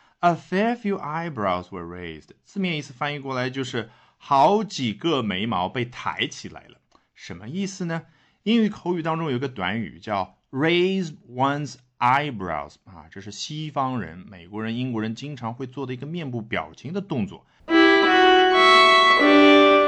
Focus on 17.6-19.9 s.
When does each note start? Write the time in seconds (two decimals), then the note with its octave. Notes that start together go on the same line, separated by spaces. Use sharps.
17.70 E4 G4
18.06 F#4
18.53 E5 C#6
19.20 D4 G4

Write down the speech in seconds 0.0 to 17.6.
A fair few eyebrows were raised，字面意思翻译过来就是好几个眉毛被抬起来了。什么意思呢？英语口语当中有个短语叫 raise one's eyebrows，啊，这是西方人、美国人、英国人经常会做的一个面部表情的动作，